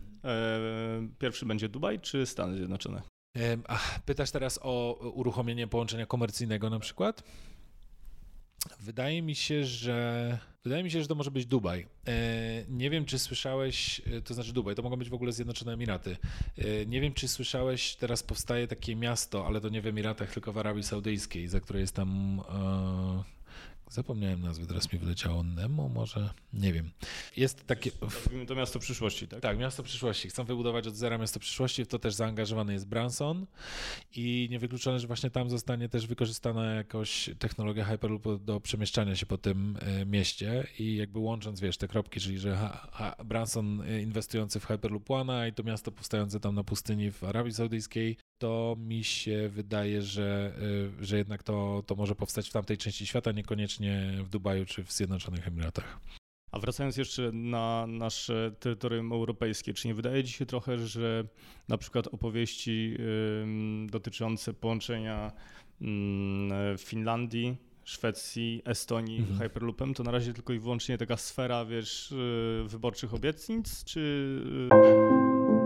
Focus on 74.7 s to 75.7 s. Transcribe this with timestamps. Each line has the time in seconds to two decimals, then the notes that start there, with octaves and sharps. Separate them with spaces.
74.71 A2 C5
75.10 C4
75.48 A3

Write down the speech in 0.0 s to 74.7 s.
e, pierwszy będzie Dubaj czy Stany Zjednoczone? Pytasz teraz o uruchomienie połączenia komercyjnego na przykład? Wydaje mi się, że wydaje mi się, że to może być Dubaj. E, nie wiem, czy słyszałeś, e, to znaczy Dubaj, to mogą być w ogóle Zjednoczone Emiraty. E, nie wiem, czy słyszałeś, teraz powstaje takie miasto, ale to nie w Emiratach, tylko w Arabii Saudyjskiej, za które jest tam Zapomniałem nazwy, teraz mi wyleciało Nemo, może, nie wiem. Jest takie... Nazwijmy to miasto przyszłości, tak? Tak, miasto przyszłości. Chcą wybudować od zera miasto przyszłości, w to też zaangażowany jest Branson i niewykluczone, że właśnie tam zostanie też wykorzystana jakoś technologia Hyperloop do przemieszczania się po tym e, mieście i jakby łącząc, wiesz, te kropki, czyli że Branson e, inwestujący w Hyperloop One i to miasto powstające tam na pustyni w Arabii Saudyjskiej to mi się wydaje, że, y, że jednak to, to może powstać w tamtej części świata, niekoniecznie w Dubaju czy w Zjednoczonych Emiratach. A wracając jeszcze na nasze terytorium europejskie, czy nie wydaje Ci się trochę, że na przykład opowieści dotyczące połączenia Finlandii Szwecji, Estonii mhm. Hyperloopem, to na razie tylko i wyłącznie taka sfera, wiesz, y, wyborczych obietnic, czy